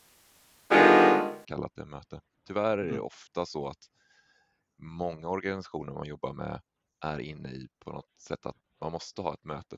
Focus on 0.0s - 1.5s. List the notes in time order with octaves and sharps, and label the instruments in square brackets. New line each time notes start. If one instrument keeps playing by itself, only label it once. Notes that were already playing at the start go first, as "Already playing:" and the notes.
[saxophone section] D3 D#3 G3 G#3 B3 F4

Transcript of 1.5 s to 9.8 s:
kalla det möte. Tyvärr är det mm. ofta så att många organisationer man jobbar med är inne i på något sätt att man måste ha ett möte